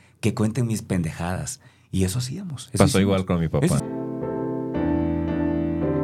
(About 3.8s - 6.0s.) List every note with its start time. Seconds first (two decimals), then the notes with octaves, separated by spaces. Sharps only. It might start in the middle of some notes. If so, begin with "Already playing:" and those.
Already playing: C3 E3 A3 C4 A4
4.21 C3 E3 A3 C4 A4
4.74 E2 E3 A3 D4
5.28 E2 E3 A3 D4
5.81 D3 C4 G4 D5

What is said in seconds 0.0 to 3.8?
que cuenten mis pendejadas. Y eso hacíamos. Pasó igual con mi papá.